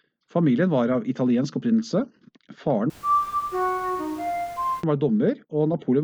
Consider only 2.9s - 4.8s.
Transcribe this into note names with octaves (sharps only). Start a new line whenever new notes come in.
D6
F#4
D#4
F5
C6